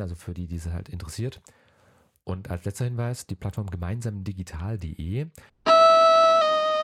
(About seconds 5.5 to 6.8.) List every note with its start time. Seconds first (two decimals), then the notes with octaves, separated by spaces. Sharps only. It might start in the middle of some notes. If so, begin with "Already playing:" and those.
5.66 E5
6.41 D#5